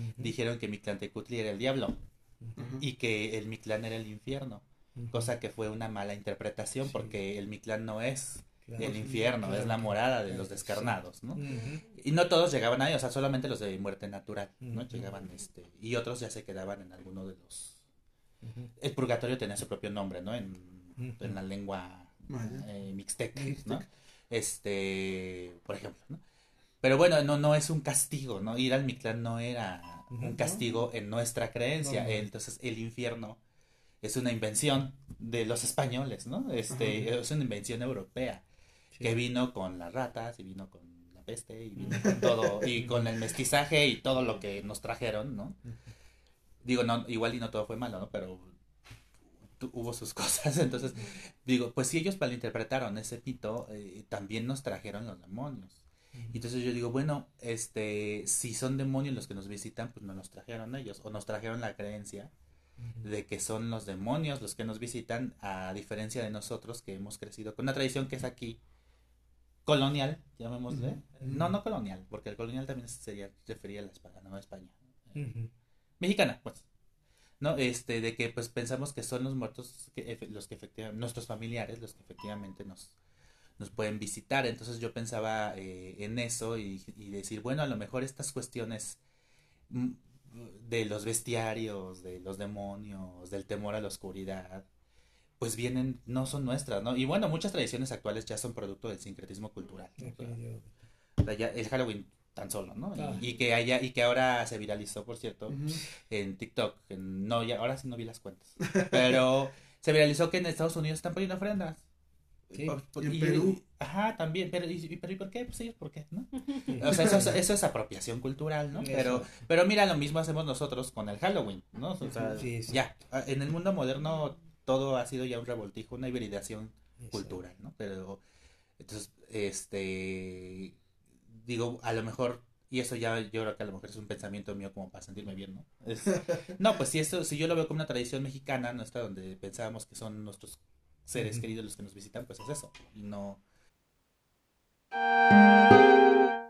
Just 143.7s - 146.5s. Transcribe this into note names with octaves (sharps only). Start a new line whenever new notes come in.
A#3 G5
G#3
C4 G4 G#4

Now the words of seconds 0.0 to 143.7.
dijeron que Mictlantecutli era el diablo y que el Mictlán era el infierno, cosa que fue una mala interpretación Sí. porque el Mictlán no es Claro, el infierno, claro, es la morada de los descarnados, ¿no? Y no todos llegaban ahí, o sea, solamente los de muerte natural, ¿no? Llegaban, este, y otros ya se quedaban en alguno de los... El purgatorio tenía su propio nombre, ¿no? En, en la lengua eh, mixtec, Mixtec. ¿no? Este, por ejemplo, ¿no? Pero bueno, no, no es un castigo, ¿no? Ir al Mictlán no era un castigo en nuestra creencia. Entonces, el infierno es una invención de los españoles, ¿no? Este, es una invención europea Sí. que vino con las ratas y vino con la peste y vino con todo y con el mestizaje y todo lo que nos trajeron, ¿no? Digo, no, igual y no todo fue malo, ¿no? Pero hubo sus cosas, entonces digo, pues si ellos malinterpretaron ese mito, eh, también nos trajeron los demonios. Entonces yo digo, bueno, este, si son demonios los que nos visitan, pues no nos trajeron ellos, o nos trajeron la creencia de que son los demonios los que nos visitan, a diferencia de nosotros que hemos crecido con una tradición que es aquí colonial, llamémosle. No, no colonial, porque el colonial también sería, refería a la España, no a España. Mexicana, pues. ¿No? Este, de que pues pensamos que son los muertos que, los que efectivamente, nuestros familiares, los que efectivamente nos, nos pueden visitar. Entonces yo pensaba eh, en eso y, y decir, bueno, a lo mejor estas cuestiones mm, de los bestiarios, de los demonios, del temor a la oscuridad, pues vienen, no son nuestras, ¿no? Y bueno, muchas tradiciones actuales ya son producto del sincretismo cultural. o sea, ya el Halloween tan solo, ¿no? Ah. Y, y que haya, y que ahora se viralizó, por cierto, en TikTok. no, ya, ahora sí no vi las cuentas. Pero se viralizó que en Estados Unidos están poniendo ofrendas. Sí. Por- por- Y en Perú. Ajá, también. Pero ¿y, y- pero, ¿y por qué? Pues sí, ¿por qué? ¿No? O sea, eso, es- eso es apropiación cultural, ¿no? Eso. Pero, pero mira, lo mismo hacemos nosotros con el Halloween, ¿no? O sea, Sí, sí. ya, en el mundo moderno todo ha sido ya un revoltijo, una hibridación cultural, ¿no? Pero, entonces, este, digo, a lo mejor, y eso ya yo creo que a lo mejor es un pensamiento mío como para sentirme bien, ¿no? Es- no, pues si eso, si yo lo veo como una tradición mexicana, nuestra, donde pensábamos que son nuestros seres queridos los que nos visitan, pues es eso, y no,